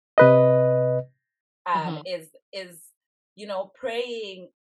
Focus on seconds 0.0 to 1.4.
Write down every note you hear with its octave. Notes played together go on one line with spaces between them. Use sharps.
C3 B4 D#5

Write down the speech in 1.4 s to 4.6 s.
um Mhm. is is you know praying